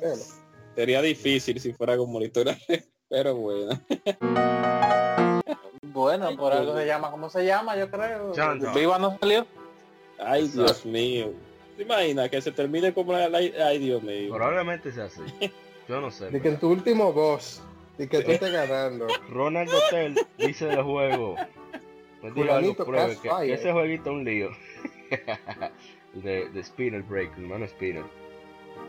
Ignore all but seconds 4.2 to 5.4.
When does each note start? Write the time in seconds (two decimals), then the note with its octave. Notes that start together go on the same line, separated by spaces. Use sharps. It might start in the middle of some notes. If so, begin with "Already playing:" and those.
Already playing: B2 F#3 A#3
4.36 D#5 F#5
4.63 D#5 F#5
4.82 G#5
4.90 D#5 F#5
5.17 F3 A#3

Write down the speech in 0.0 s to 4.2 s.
ser. Sería difícil si fuera como la historia, pero bueno.